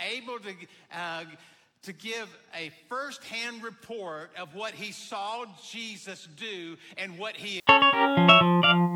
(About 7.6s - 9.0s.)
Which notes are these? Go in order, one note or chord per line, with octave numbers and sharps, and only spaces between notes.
C#4 A4 C#5
C#5
C#4 G4 A#4
F3
C#5 E5
F3
F3 D5 F5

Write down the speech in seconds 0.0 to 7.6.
able to, uh, to give a firsthand report of what he saw Jesus do and what he